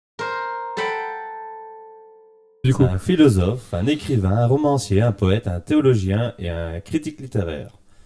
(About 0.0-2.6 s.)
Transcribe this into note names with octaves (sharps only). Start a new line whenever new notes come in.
A#4 C5
A4 F#5 G5 B5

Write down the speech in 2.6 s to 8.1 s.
du coup. Un philosophe, un écrivain, un romancier, un poète, un théologien et un critique littéraire.